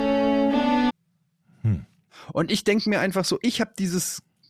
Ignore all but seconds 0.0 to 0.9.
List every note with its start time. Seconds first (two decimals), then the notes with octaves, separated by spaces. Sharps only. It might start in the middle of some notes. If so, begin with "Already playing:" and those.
Already playing: A3 C#4
0.50 B3 D4